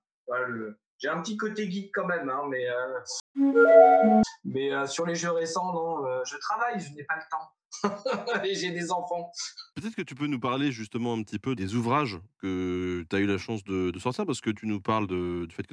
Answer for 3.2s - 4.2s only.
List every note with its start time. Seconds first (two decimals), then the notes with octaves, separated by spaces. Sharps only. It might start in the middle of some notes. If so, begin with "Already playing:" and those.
3.37 C#4
3.54 A#4
3.66 E5
3.79 F#5
4.02 A3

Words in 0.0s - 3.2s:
Voilà, le- j'ai un petit côté geek quand même hein, mais euh,